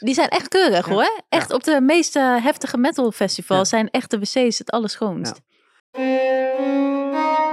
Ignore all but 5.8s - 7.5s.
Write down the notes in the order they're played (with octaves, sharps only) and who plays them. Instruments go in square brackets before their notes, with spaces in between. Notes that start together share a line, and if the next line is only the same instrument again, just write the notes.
[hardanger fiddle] C4
C#4
D#4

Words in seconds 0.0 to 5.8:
die zijn echt keurig Ja, hoor. Echt op de meeste heftige metal festivals zijn echt de wc's het allerschoonst.